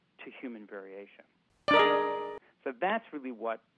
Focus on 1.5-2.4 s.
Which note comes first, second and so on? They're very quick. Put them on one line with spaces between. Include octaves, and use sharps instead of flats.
D5 D4 A#4 D#5 G#4